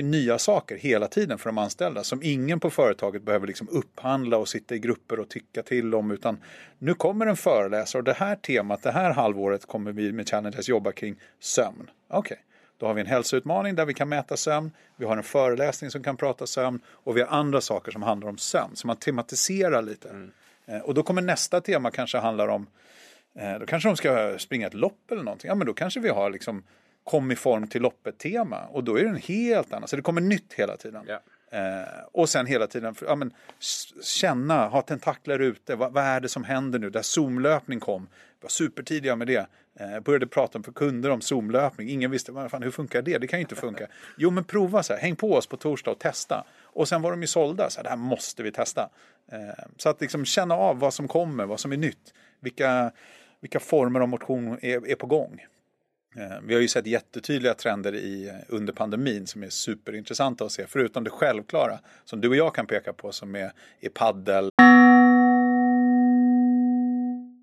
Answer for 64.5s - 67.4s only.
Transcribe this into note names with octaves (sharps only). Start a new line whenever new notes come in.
B3 A#6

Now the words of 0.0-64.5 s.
nya saker hela tiden för de anställda som ingen på företaget behöver liksom upphandla och sitta i grupper och tycka till om. Utan nu kommer en föreläsare och det här temat, det här halvåret kommer vi med Challenges jobba kring sömn. Okej, okay. Då har vi en hälsoutmaning där vi kan mäta sömn. Vi har en föreläsning som kan prata sömn. Och vi har andra saker som handlar om sömn. Så man tematiserar lite. Mm. Eh, och då kommer nästa tema kanske handla om eh, då kanske de ska springa ett lopp eller någonting. Ja men då kanske vi har liksom kom i form till loppet-tema. Och då är det en helt annan. Så det kommer nytt hela tiden. Yeah. Eh, och sen hela tiden ja, men, känna, ha tentakler ute. Vad, vad, är det som händer nu? Där zoomlöpning kom. Var supertidiga med det. Eh, började prata för kunder om zoomlöpning. Ingen visste vad fan, hur funkar det? Det kan ju inte funka. Jo men prova så här. Häng på oss på torsdag och testa. Och sen var de ju sålda. Så här, det här måste vi testa. Eh, så att liksom känna av vad som kommer, vad som är nytt. Vilka, vilka former av motion är, är på gång. Eh, vi har ju sett jättetydliga trender i, eh, under pandemin som är superintressanta att se. Förutom det självklara som du och jag kan peka på som är, är paddel.